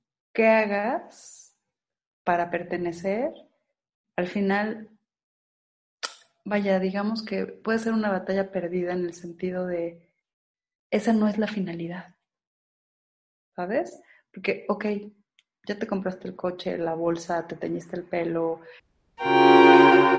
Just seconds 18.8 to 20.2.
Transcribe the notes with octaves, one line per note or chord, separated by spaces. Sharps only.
C#3 F4 F#4 A#4 G5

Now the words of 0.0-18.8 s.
qué hagas para pertenecer, al final, vaya, digamos que puede ser una batalla perdida en el sentido de, esa no es la finalidad, ¿sabes? Porque, ok, ya te compraste el coche, la bolsa, te teñiste el pelo,